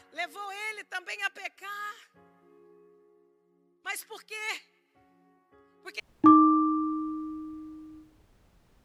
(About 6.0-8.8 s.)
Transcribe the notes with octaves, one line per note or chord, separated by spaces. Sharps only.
D#4 D6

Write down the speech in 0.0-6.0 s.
levou ele também a pecar. Mas por quê? Porque